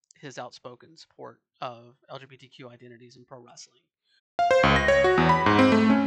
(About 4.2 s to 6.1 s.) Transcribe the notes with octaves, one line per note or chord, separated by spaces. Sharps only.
F5
C5
C#2
A#6
C#5
F#4
E2
B5
G#2
C4
A3
C#4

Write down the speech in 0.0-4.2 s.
his outspoken support of LGBTQ identities in pro wrestling.